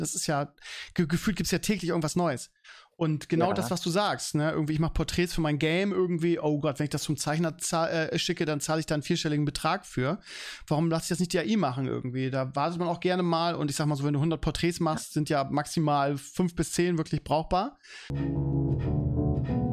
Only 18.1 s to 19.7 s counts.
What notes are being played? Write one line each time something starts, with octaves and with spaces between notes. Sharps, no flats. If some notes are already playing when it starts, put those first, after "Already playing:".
Already playing: C#2
C#3 E3
C#2
C#3 E3
E1
D2 D3 F#3
E1
D2 D3 F#3
C2
A#2 F3 G#3 B3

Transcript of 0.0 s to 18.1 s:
Das ist ja ge gefühlt gibt's ja täglich irgendwas Neues. Und genau ja. das, was du sagst, ne? Irgendwie, ich mache Porträts für mein Game, irgendwie, oh Gott, wenn ich das zum Zeichner äh, schicke, dann zahle ich da einen vierstelligen Betrag für. Warum lasse ich das nicht die AI machen irgendwie? Da wartet man auch gerne mal und ich sag mal so, wenn du 100 Porträts machst, sind ja maximal fünf bis zehn wirklich brauchbar.